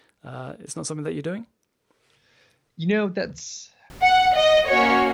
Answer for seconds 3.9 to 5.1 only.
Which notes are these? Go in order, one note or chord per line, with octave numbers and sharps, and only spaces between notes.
F#5
D#5
A#3 C#4 F#4 C#5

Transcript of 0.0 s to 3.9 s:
Uh, it's not something that you're doing. You know, that's